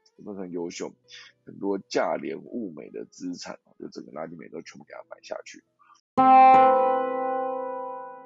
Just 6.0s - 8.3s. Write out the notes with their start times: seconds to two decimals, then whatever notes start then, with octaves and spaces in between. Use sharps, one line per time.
6.18 C4
6.54 B4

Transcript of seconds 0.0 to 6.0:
非常优秀很多价廉物美的资产就整个拉丁美洲全部给它买下去。